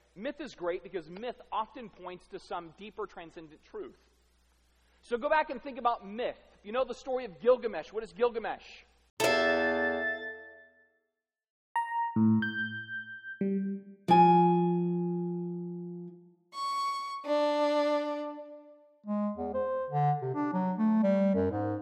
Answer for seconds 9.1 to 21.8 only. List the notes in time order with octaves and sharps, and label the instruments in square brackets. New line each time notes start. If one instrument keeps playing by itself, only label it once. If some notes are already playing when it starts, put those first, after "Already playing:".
[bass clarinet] E2 [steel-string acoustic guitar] E4 F5 [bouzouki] A4 E5 [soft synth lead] A6
[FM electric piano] A#5
A2
G6
G3
[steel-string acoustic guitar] F3 G#5
[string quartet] C#6
D4
[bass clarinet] G#3
E2
C5
D3
C3
D4
F#3
A3
G3
F#2
G#2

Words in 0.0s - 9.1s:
Myth is great because myth often points to some deeper transcendent truth. So go back and think about myth. You know the story of Gilgamesh. What is Gilgamesh?